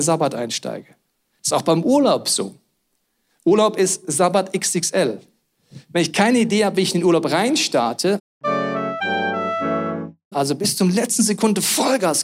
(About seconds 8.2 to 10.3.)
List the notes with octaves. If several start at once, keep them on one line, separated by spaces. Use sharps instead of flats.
C#3 F#3 A3 C#4 D5
E5
G2 F#3 A3 G5
E5
F#2 E3 A3 C#4